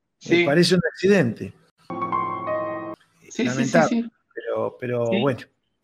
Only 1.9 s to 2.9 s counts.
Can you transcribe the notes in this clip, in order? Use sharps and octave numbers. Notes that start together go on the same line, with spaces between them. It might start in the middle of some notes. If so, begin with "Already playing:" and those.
Already playing: A2 F3 C4 C#6
C#6
C6
D#5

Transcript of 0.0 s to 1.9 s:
Sí. parece un accidente.